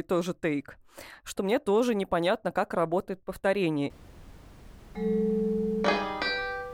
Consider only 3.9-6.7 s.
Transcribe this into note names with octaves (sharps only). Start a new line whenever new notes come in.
F#3 G#3 A4
G3 D#4 G#4
G4 B4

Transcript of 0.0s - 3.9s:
тоже тейк, что мне тоже непонятно, как работает повторение,